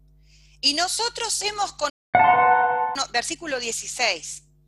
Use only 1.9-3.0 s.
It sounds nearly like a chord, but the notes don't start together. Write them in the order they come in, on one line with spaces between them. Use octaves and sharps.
F#5 A5 C6 A#5 B4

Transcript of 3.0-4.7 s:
versículo 16,